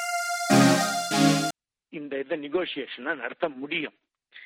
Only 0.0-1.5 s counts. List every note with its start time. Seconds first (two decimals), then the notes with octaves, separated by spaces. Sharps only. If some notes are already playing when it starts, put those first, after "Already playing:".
Already playing: F5
0.50 C3 F3 G#3 C#4 D#5 G5
0.80 F5
1.11 D#3 G#3 C#4 F5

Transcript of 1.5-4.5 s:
இந்த இதை நெகோசியேஷனை நடத்த முடியும்.